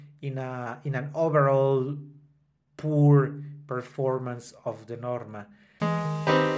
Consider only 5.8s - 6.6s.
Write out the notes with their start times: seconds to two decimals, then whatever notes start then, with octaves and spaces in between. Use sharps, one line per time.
5.81 E3 G#3
6.05 D#3
6.27 D#3 C4 D#4 G4 B4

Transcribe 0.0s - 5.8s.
in a in an overall poor performance of the Norma